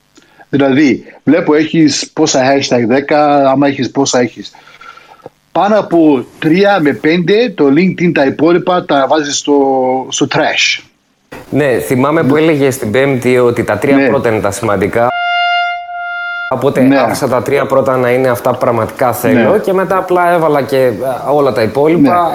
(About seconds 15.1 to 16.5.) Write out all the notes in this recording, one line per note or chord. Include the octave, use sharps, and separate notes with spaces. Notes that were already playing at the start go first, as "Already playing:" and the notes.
Already playing: F5
F5